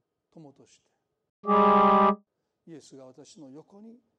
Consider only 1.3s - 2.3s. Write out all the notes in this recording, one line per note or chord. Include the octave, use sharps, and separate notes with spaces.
G3 G#3 G4 G#4